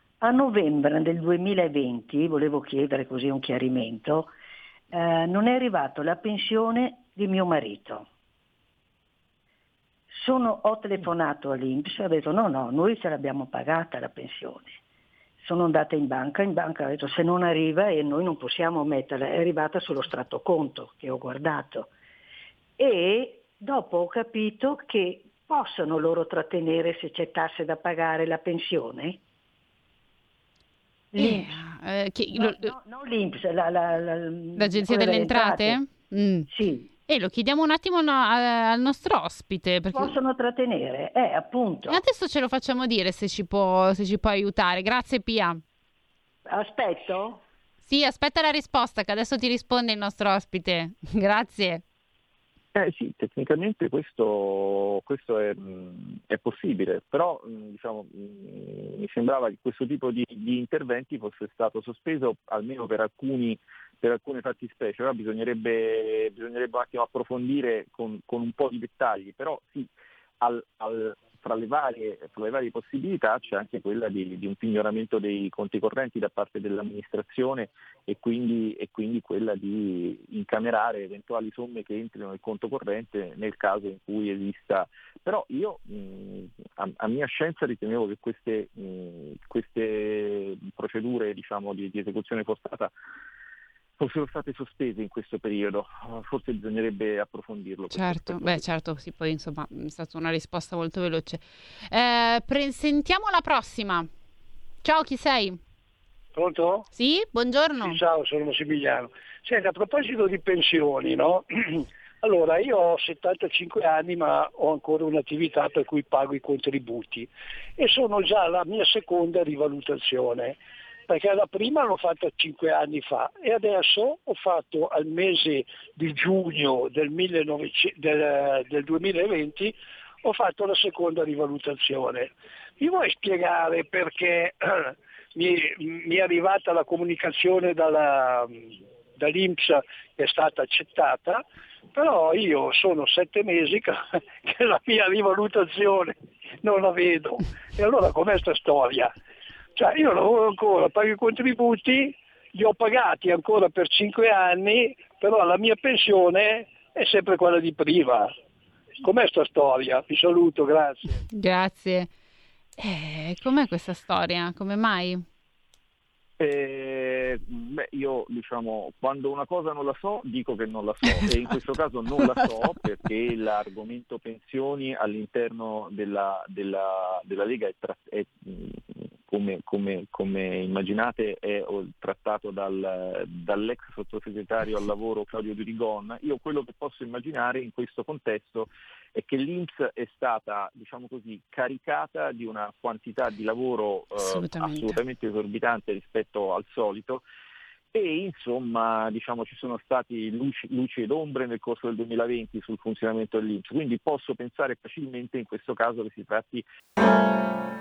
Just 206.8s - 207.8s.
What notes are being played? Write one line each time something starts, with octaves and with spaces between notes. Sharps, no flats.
C3 F3 G3 A3 A#3 C#4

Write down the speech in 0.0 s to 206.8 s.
a novembre del 2020, volevo chiedere così un chiarimento, eh, non è arrivata la pensione di mio marito. Sono, ho telefonato all'Inps e ho detto no, no, noi ce l'abbiamo pagata la pensione. Sono andata in banca, in banca ha detto se non arriva e noi non possiamo metterla, è arrivata sullo strato conto che ho guardato. E dopo ho capito che possono loro trattenere se c'è tasse da pagare la pensione? L'Inps. Eh, che, no, no, non l'Inps, la, la, la, l'Agenzia delle, Entrate? entrate? Mm. Sì. E lo chiediamo un attimo no, al nostro ospite. Perché... Possono trattenere, eh, appunto. E adesso ce lo facciamo dire se ci può, se ci può aiutare. Grazie Pia. Aspetto? Sì, aspetta la risposta che adesso ti risponde il nostro ospite. Grazie. Eh sì, tecnicamente questo, questo è, è, possibile, però diciamo, mi sembrava che questo tipo di, di, interventi fosse stato sospeso almeno per, alcuni, per alcune fattispecie. Ora bisognerebbe, bisognerebbe un attimo approfondire con, con un po' di dettagli, però sì, al, al, fra le, varie, fra le varie, possibilità c'è anche quella di, di, un pignoramento dei conti correnti da parte dell'amministrazione e quindi, e quindi, quella di incamerare eventuali somme che entrino nel conto corrente nel caso in cui esista. Però io mh, a, a, mia scienza ritenevo che queste, mh, queste procedure diciamo, di, di esecuzione forzata fossero state sospese in questo periodo, forse bisognerebbe approfondirlo. Certo, beh certo, sì, poi insomma è stata una risposta molto veloce. Eh, pre- sentiamo la prossima. Ciao, chi sei? Pronto? Sì, buongiorno. Sì, ciao, sono Massimiliano. Senti, a proposito di pensioni, no? Allora, io ho 75 anni ma ho ancora un'attività per cui pago i contributi e sono già alla mia seconda rivalutazione perché la prima l'ho fatta cinque anni fa e adesso ho fatto al mese di giugno del, 1900, del, del 2020 ho fatto la seconda rivalutazione. Mi vuoi spiegare perché mi, mi, è arrivata la comunicazione dalla, dall'Inps che è stata accettata, però io sono sette mesi che, che la mia rivalutazione non la vedo. E allora com'è sta storia? Cioè io lavoro ancora, pago i contributi, li ho pagati ancora per cinque anni, però la mia pensione è sempre quella di prima. Com'è sta storia? Vi saluto, grazie. Grazie. Eh, com'è questa storia? Come mai? Eh, beh, io diciamo, quando una cosa non la so, dico che non la so e in questo caso non la so perché l'argomento pensioni all'interno della, della, della Lega è, tra- è come, come, come, immaginate è trattato dal, dall'ex sottosegretario al lavoro Claudio Durigon. Io quello che posso immaginare in questo contesto è che l'Inps è stata, diciamo così, caricata di una quantità di lavoro eh, assolutamente. assolutamente esorbitante rispetto al solito e insomma diciamo, ci sono stati luci, luci, ed ombre nel corso del 2020 sul funzionamento dell'Inps, quindi posso pensare facilmente in questo caso che si tratti